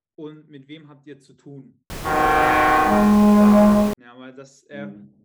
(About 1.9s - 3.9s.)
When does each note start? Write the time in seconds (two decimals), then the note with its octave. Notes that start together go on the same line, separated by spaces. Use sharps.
2.05 F2 B2 D#3
2.86 G#3
3.39 B1